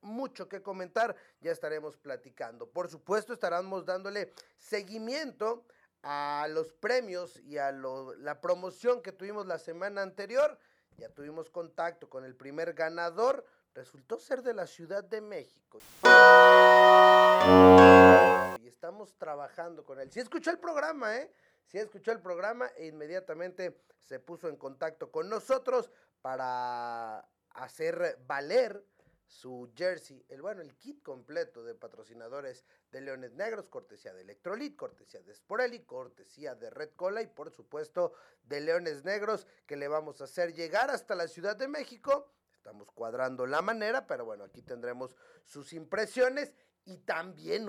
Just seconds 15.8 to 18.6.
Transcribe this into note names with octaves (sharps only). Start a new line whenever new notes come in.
F#3 F#4 B4 D#5
F#2 D5
C5 C#5